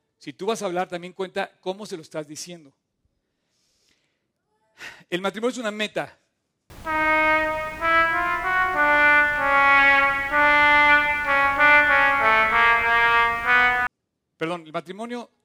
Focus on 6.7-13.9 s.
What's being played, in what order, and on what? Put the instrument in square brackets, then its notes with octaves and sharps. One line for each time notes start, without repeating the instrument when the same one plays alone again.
[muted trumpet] D#4
E4
F4
F#4
D4
C#4
D4
C#4
D4
C#4
A3
A#3
A#3
B3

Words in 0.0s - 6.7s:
si tú vas a hablar, también cuenta cómo se lo estás diciendo. El matrimonio es una meta.